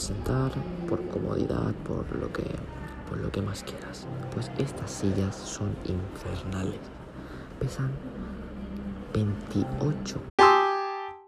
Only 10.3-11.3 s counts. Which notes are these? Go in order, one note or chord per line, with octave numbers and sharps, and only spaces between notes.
G4 G#5 A5 C6 D#6 E6